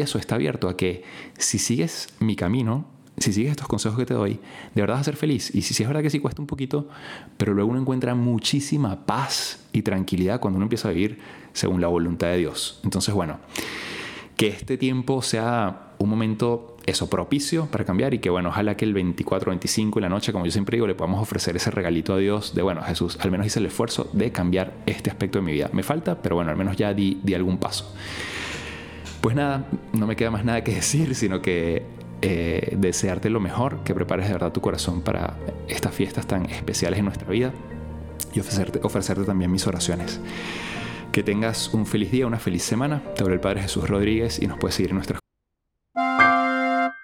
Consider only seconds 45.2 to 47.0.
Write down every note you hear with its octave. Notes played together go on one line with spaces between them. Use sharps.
C4 F5
D6 G6 C7